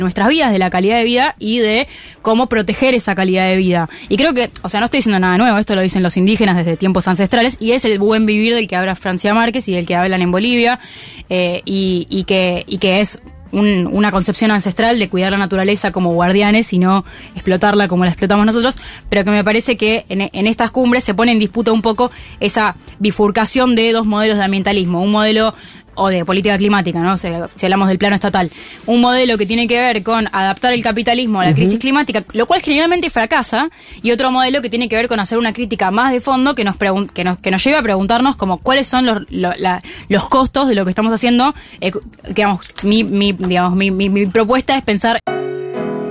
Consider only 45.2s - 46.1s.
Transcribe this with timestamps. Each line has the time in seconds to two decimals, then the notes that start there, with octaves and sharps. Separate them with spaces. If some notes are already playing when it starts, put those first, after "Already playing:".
45.27 C#3 F#4 F#5
45.74 E3 G#3 B3